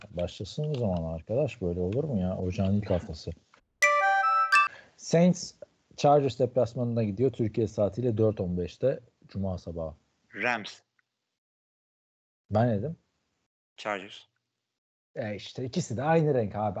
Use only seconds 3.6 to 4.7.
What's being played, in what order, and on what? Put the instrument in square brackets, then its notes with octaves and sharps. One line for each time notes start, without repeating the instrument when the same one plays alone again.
[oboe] D5 [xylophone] B6 D7
[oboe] G5
E6
[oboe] D6 [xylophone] G6 A6 E7